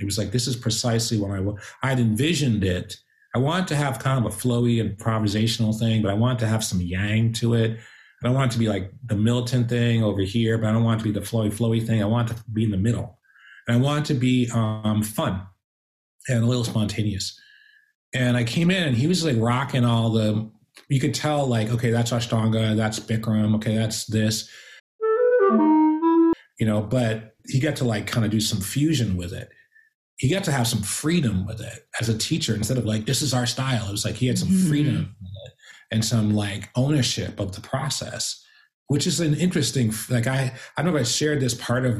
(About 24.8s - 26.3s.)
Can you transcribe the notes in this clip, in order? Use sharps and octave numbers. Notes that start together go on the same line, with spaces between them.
A4
B4
B4
G4
A3
D#4
E4
E4